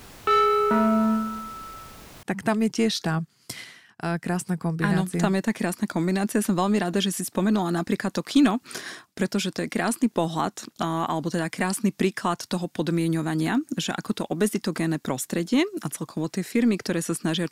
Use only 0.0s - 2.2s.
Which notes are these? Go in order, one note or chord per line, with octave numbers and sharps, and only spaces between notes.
G#4 E6
A3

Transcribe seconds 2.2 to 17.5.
Tak tam je tiež tá krásna kombinácia. Áno, tam je tá krásna kombinácia. Som veľmi rada, že si spomenula napríklad to kino, pretože to je krásny pohľad, alebo teda krásny príklad toho podmienovania, že ako to obezitogénne prostredie a celkovo tie firmy, ktoré sa snažia